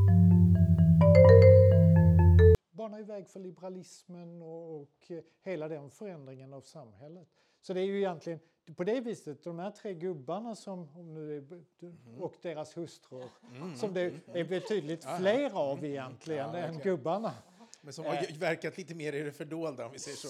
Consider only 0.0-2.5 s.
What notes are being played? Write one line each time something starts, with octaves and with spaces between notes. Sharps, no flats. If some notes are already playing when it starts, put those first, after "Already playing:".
Already playing: G2
F3
F2
E3
E3
G2 D5
C5
G2 A#4
C5
G2
E3
F2
F2
A4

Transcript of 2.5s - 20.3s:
banar väg för liberalismen och, och hela den förändringen av samhället. Så det är ju egentligen på det viset, de här tre gubbarna som, om nu är, Mm. och deras hustrur, som det är betydligt fler av egentligen Ja, än gubbarna. Men som har ju verkat lite mer i det fördolda om vi säger så.